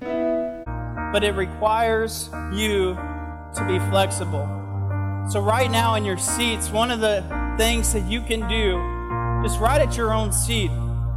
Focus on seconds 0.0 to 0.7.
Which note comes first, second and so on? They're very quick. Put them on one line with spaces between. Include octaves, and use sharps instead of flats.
B3 E4 E5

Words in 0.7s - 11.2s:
But it requires you to be flexible. So, right now in your seats, one of the things that you can do, just right at your own seat,